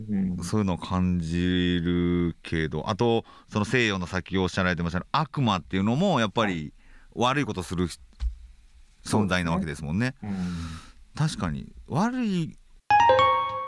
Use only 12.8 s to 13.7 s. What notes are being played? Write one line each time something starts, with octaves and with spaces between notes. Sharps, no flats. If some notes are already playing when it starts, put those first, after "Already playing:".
G#5
A#5
C5
C#6